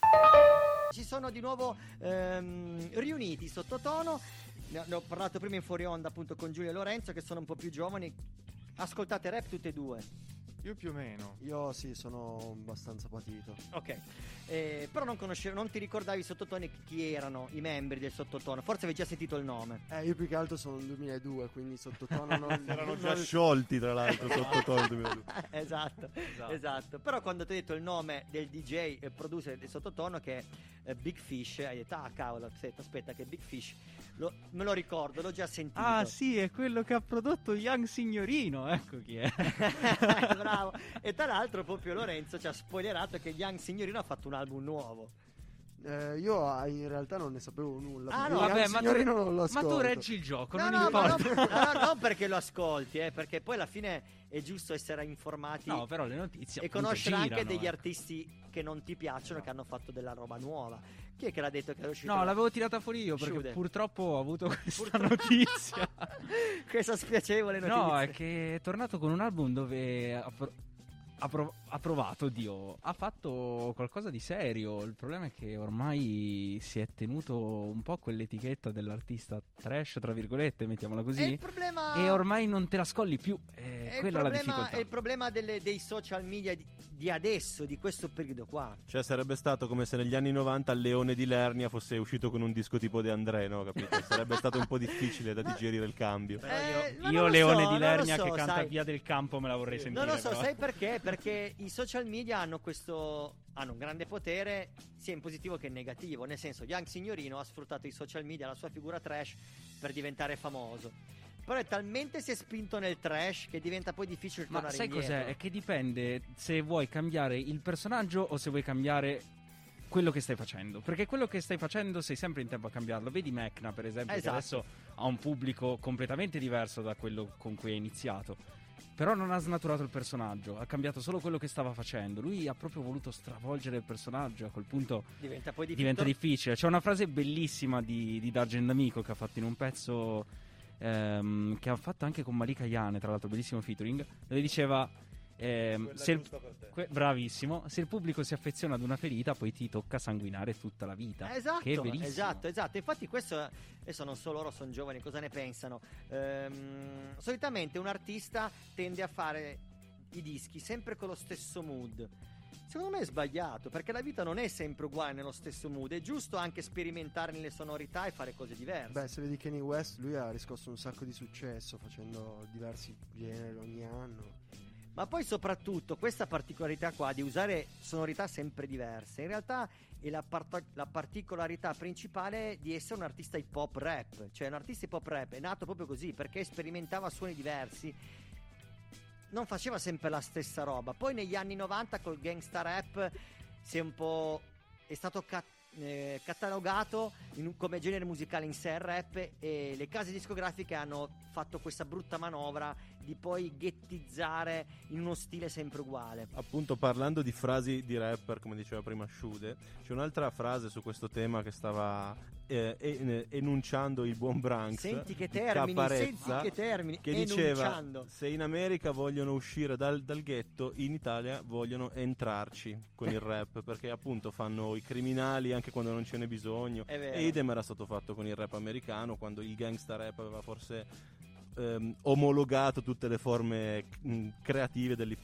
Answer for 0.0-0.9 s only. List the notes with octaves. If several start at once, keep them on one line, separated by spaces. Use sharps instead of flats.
A5
D#5
D#6
D5